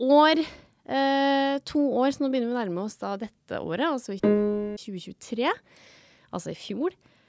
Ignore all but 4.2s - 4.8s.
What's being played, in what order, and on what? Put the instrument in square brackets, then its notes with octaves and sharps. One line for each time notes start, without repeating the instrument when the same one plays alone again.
[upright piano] G#3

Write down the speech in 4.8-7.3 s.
2023. Altså i fjor.